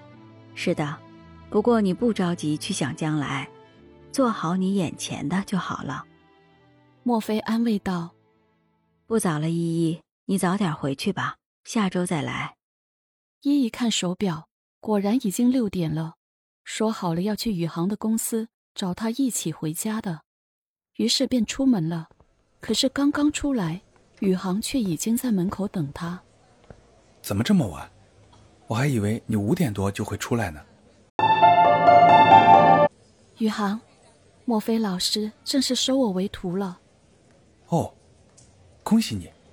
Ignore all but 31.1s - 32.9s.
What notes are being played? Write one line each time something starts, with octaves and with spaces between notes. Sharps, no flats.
A5
F5
D5
F5
A5
G5
D5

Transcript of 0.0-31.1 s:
是的，不过你不着急去想将来，做好你眼前的就好了。莫非安慰道：“不早了，依依，你早点回去吧，下周再来。”依依看手表，果然已经六点了。说好了要去宇航的公司找他一起回家的，于是便出门了。可是刚刚出来，宇航却已经在门口等他。怎么这么晚？我还以为你五点多就会出来呢，